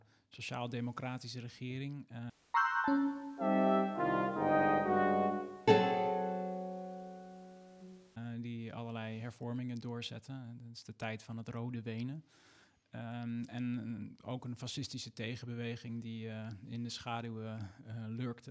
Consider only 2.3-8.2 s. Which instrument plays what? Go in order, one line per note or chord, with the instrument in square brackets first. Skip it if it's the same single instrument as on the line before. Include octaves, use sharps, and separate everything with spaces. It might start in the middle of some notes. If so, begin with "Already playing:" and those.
[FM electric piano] A#5 C6 C#6 E6 F#6 G6
C#4 A5
[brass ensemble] G3 C4 D#4 G4 A4 E5
C2 D#3 F4
G1 G#2 G#3 D#4 D#5 G5
G2 C#3 G#3 F#4
[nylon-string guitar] F#3 C4 G#4 A4